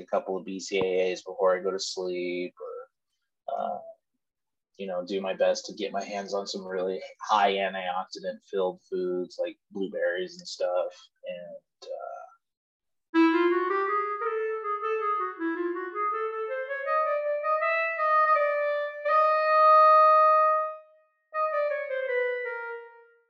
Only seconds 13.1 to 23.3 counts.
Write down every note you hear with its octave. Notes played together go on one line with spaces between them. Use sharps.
E4
F4
F#4
G4
G#4
A#4
A4
G#4
A4
G#4
F#4
E4
F4
F#4
G#4
A4
A4
C5
C#5
D#5
D5
D5
D#5
E5
D#5
D#5
D5
D5
D#5
D#5
D5
C#5
C5
C5
B4
A#4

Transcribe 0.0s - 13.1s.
a couple of BCAAs before I go to sleep or uh, you know, do my best to get my hands on some really high antioxidant filled foods like blueberries and stuff. And, uh,